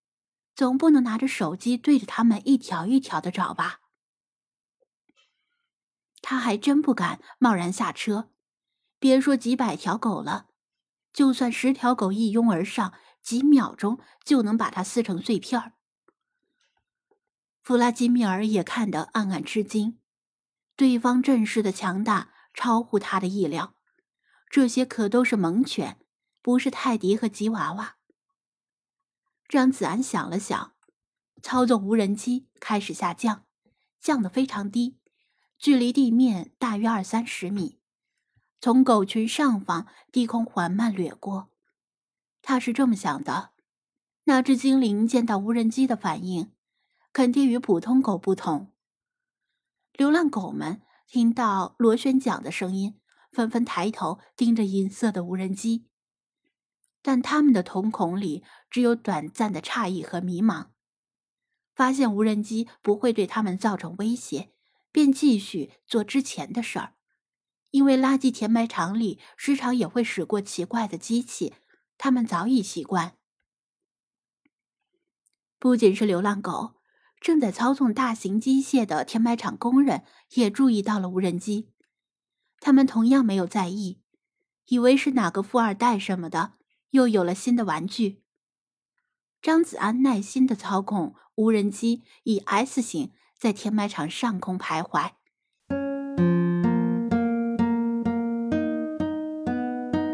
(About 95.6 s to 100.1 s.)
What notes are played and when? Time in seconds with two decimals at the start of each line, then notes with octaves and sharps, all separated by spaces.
95.70 C#4
96.18 F3
96.64 A#3
97.11 A#3
97.59 A#3
98.05 A#3
98.52 D#4
99.00 D#4
99.47 B3
99.93 D#4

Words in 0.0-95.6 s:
总不能拿着手机对着他们一条一条的找吧？他还真不敢贸然下车。别说几百条狗了，就算十条狗一拥而上，几秒钟就能把它撕成碎片。弗拉基米尔也看得暗暗吃惊，对方阵势的强大超乎他的意料。这些可都是猛犬，不是泰迪和吉娃娃。张子安想了想，操纵无人机开始下降，降得非常低，距离地面大约二三十米，从狗群上方低空缓慢掠过。他是这么想的：那只精灵见到无人机的反应，肯定与普通狗不同。流浪狗们听到螺旋桨的声音，纷纷抬头盯着银色的无人机。但他们的瞳孔里只有短暂的诧异和迷茫，发现无人机不会对他们造成威胁，便继续做之前的事儿。因为垃圾填埋场里时常也会驶过奇怪的机器，他们早已习惯。不仅是流浪狗，正在操纵大型机械的填埋场工人也注意到了无人机，他们同样没有在意，以为是哪个富二代什么的。又有了新的玩具。张子安耐心的操控无人机，以 S 型在填埋场上空徘徊，